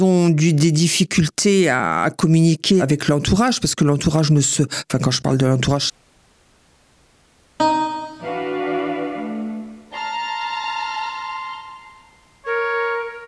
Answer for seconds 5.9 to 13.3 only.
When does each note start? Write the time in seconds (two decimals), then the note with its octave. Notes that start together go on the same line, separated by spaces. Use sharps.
7.60 D#4
8.21 E3 D4 F#4 B4 D5 F5
9.16 A3
9.93 A5 A#5 C6 F6
12.46 A#4 C#5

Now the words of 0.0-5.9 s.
ont dû des difficultés à, communiquer avec l'entourage parce que l'entourage ne se, enfin quand je parle de l'entourage,